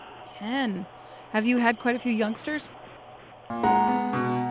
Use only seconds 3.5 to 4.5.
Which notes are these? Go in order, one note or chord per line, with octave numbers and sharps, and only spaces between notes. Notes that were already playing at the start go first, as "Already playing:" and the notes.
Already playing: A#2
G#3 F#5 A#5
B3
B2